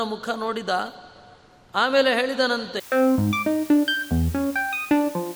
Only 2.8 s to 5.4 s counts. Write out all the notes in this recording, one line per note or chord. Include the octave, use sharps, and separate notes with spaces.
C4
G#2
D6
D#4
D4
G6
E2
C#4
G5
D#6
D4
F3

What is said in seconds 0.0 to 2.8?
ಮುಖ ನೋಡಿದ. ಆಮೇಲೆ ಹೇಳಿದನಂತೆ,